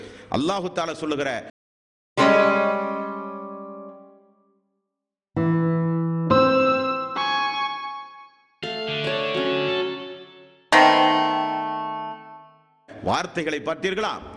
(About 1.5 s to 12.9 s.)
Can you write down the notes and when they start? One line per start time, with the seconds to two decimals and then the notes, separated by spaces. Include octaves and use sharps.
2.17 G3 G#3 C#4 A#4 C#5 D#5
5.36 E3
6.30 C4 C5 E6
7.16 G#5 C#6
8.63 A3 F5
8.87 D3
9.04 C#5 D5
9.34 F#3 C#4
9.68 A4
10.72 D#3 A3 B3 C4